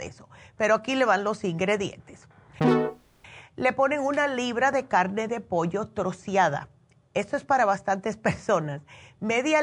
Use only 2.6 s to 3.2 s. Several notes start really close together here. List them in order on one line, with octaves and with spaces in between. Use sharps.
D#3 B3 F#4 A4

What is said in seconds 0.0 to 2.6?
de eso. Pero aquí le van los ingredientes.